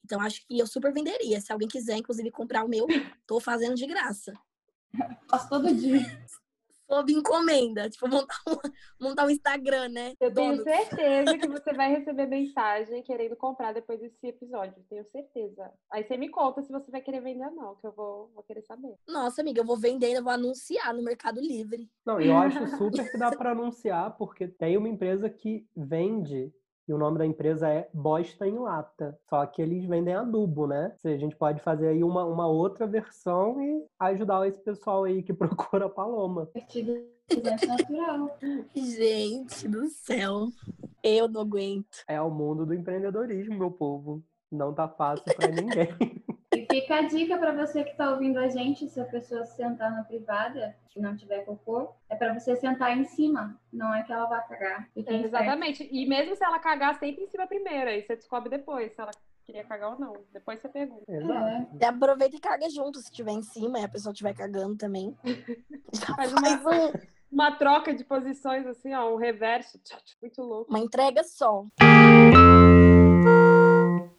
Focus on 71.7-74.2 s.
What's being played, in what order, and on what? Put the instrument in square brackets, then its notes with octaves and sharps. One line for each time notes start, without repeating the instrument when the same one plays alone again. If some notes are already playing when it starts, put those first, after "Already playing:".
[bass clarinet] D#3 [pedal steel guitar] A#3 G4 G#4
[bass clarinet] F2 [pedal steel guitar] F3 E6
[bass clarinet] A#4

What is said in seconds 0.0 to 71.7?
Então acho que eu super venderia. Se alguém quiser, inclusive, comprar o meu, tô fazendo de graça. Faço todo dia sob encomenda. Tipo, montar um, montar um Instagram, né? Eu tenho certeza que você vai receber mensagem querendo comprar depois desse episódio. Tenho certeza. Aí você me conta se você vai querer vender ou não, que eu vou, vou querer saber. Nossa, amiga, eu vou vender, eu vou anunciar no Mercado Livre. Não, eu acho super que dá para anunciar, porque tem uma empresa que vende e o nome da empresa é Bosta em Lata. Só que eles vendem adubo, né? Seja, a gente pode fazer aí uma, uma outra versão e ajudar esse pessoal aí que procura a Paloma. Gente do céu, eu não aguento. É o mundo do empreendedorismo, meu povo. Não tá fácil para ninguém. E fica a dica para você que está ouvindo a gente, se a pessoa sentar na privada, se não tiver cocô, é para você sentar em cima, não é que ela vai cagar. É, exatamente. E mesmo se ela cagar, sempre em cima primeiro, aí você descobre depois se ela queria cagar ou não. Depois você pergunta. É. Aproveita e caga junto, se estiver em cima e a pessoa estiver cagando também. faz uma, um... uma troca de posições, assim, ó, um reverso. Muito louco. Uma entrega só.